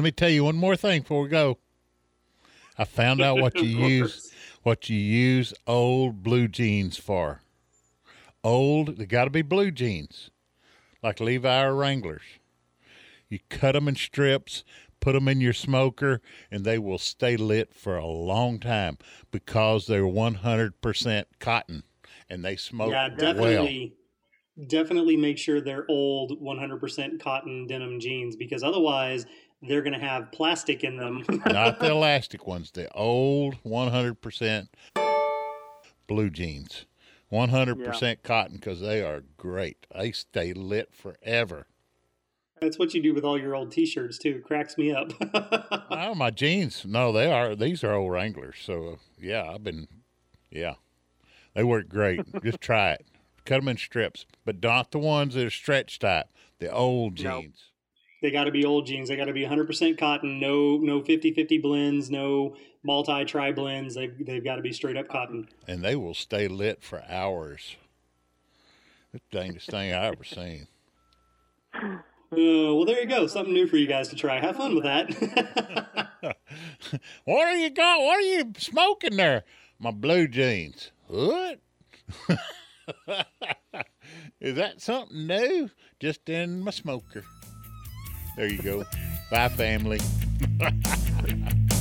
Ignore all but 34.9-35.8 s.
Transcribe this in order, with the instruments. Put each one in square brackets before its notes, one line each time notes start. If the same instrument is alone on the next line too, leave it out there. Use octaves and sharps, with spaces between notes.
[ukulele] A4 [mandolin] D5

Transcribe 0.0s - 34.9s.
Let me tell you one more thing before we go. I found out what you use what you use old blue jeans for. Old, they got to be blue jeans, like Levi or Wranglers. You cut them in strips, put them in your smoker, and they will stay lit for a long time because they're 100% cotton and they smoke yeah, well. Definitely. Make sure they're old 100% cotton denim jeans because otherwise they're going to have plastic in them. Not the elastic ones, the old 100%